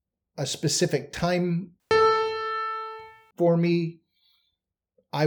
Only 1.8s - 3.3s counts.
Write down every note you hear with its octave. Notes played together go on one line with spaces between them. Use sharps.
A4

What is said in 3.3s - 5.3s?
for me, I